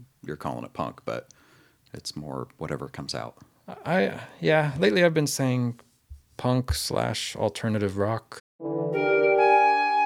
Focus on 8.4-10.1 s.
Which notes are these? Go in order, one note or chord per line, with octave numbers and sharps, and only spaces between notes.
D3 E3
D4 G4 A#4
G#5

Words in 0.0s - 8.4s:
you're calling it punk, but it's more whatever comes out. I yeah, lately I've been saying punk slash alternative rock.